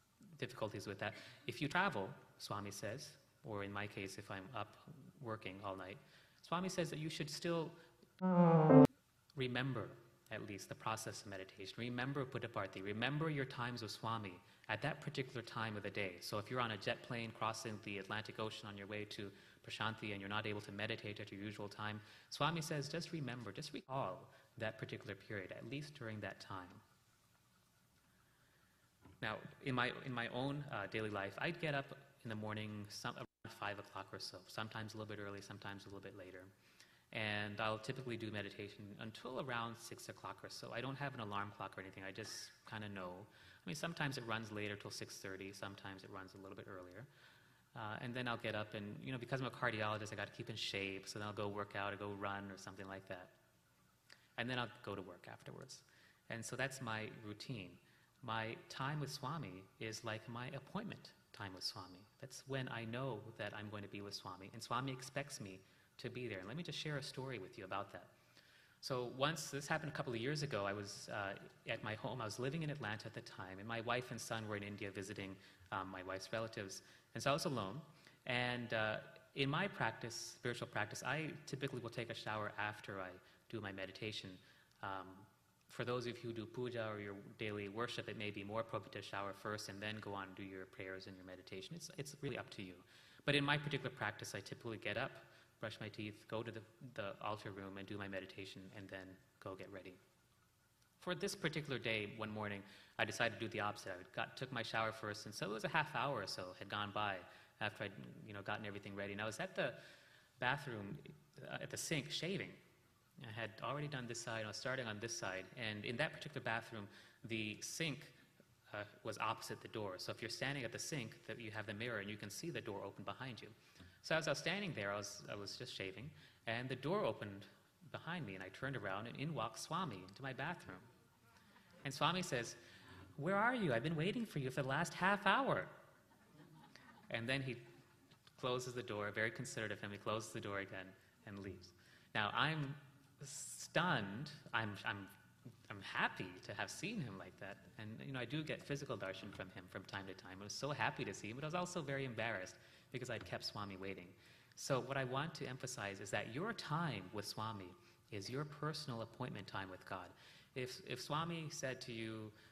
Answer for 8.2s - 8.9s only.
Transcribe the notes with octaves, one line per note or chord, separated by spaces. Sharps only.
F#3
F3
E3
D#3
D3 C4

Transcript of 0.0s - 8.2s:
difficulties with that. If you travel, Swami says, or in my case, if I'm up working all night, Swami says that you should still